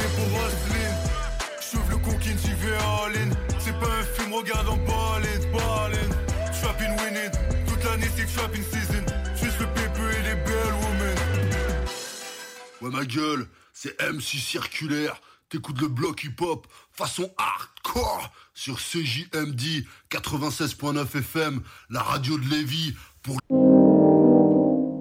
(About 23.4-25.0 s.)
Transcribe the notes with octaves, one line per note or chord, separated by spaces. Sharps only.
G2 D#3 G3 C4
A3
B3
C4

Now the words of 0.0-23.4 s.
Né pour hustling J'ouvre le coquine, j'y vais all in. C'est pas un film, regarde en ballin, ballin. Trapping winning C'est trapping season Juste le pépé et les belles women Ouais ma gueule, c'est MC Circulaire T'écoutes le bloc hip-hop façon hardcore sur CJMD 96.9 FM, la radio de Lévis, pour